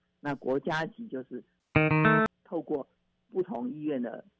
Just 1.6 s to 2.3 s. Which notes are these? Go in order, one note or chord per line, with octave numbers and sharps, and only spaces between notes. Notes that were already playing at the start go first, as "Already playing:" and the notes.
D#3
D#3
A3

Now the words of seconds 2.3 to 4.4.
透过不同医院的